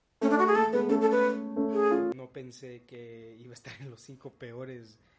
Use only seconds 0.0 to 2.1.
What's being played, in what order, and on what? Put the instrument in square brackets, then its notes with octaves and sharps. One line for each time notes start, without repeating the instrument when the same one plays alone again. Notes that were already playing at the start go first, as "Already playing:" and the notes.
[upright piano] A3 [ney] C#4
[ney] D4
F#4
G#4
[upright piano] A3 [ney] A4
[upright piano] G#3 B3 [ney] B4
[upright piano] A3 C#4 [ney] A4
[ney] A4
B4
[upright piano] A3 C#4
[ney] G#4
[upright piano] C#4 F4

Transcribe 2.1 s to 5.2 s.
No pensé que iba a estar en los cinco peores.